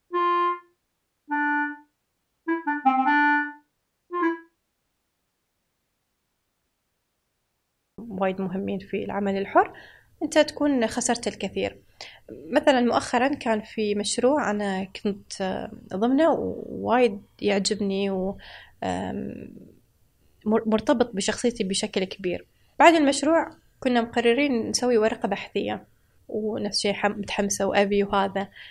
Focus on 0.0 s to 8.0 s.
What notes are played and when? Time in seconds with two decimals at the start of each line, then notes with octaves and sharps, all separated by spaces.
0.13 F4
1.30 D4
2.48 E4
2.67 D4
2.86 C4
2.98 C4
3.06 D4
4.12 F4
4.22 E4